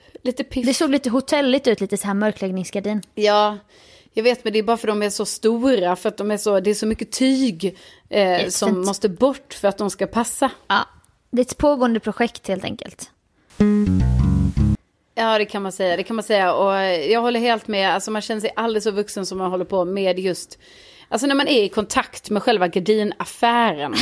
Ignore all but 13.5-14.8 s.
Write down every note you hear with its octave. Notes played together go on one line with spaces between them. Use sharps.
G#3
F#2
B1
C#2 F#2
C#2 G#2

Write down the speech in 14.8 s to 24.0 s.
Ja, det kan man säga. Det kan man säga. Och jag håller helt med. Alltså man känner sig aldrig så vuxen som man håller på med just... Alltså när man är i kontakt med själva gardinaffären.